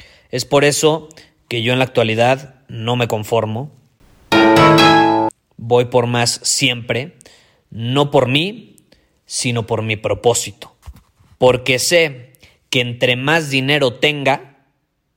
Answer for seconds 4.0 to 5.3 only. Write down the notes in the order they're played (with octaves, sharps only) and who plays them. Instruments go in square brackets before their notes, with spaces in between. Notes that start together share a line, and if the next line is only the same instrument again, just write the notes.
[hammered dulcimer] A2 G5 [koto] A#4
[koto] D#3 E4
E5 G#5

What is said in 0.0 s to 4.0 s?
Es por eso que yo en la actualidad no me conformo,